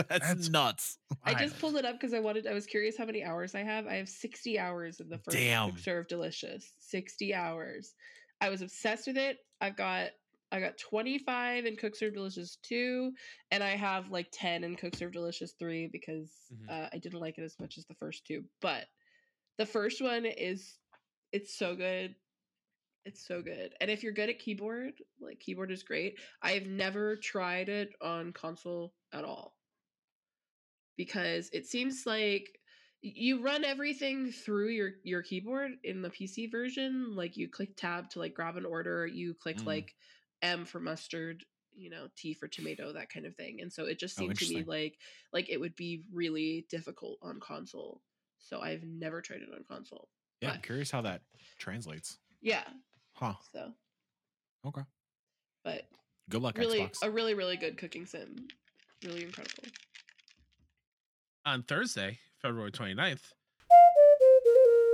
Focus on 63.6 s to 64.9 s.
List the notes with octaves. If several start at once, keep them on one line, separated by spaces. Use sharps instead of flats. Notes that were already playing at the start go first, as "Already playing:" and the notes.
F5
D5
C5
A#4
C5
A#4